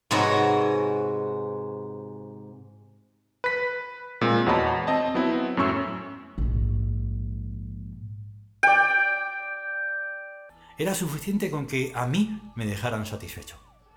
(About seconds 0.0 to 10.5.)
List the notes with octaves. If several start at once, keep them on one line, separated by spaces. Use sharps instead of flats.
G#2 C3 F#4 B4 C#5 D#5
B4 B6
A#2 G#3 C4
E2 F#4 C#5 D#5 A5 B5
C4 D#5 A5
F#3 B3 C4 E4
F#2 A2 C#4 C#6 E6
A#1 G#2
D5 G5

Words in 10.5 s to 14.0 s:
Era suficiente con que a mí me dejaran satisfecho.